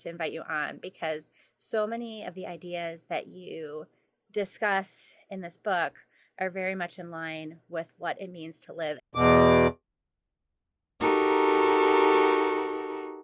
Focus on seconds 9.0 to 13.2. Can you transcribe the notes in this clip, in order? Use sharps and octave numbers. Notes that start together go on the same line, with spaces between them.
E2 B2 D6
D#4 F#4 G4 A4 A#4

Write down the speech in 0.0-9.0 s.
to invite you on because so many of the ideas that you discuss in this book are very much in line with what it means to live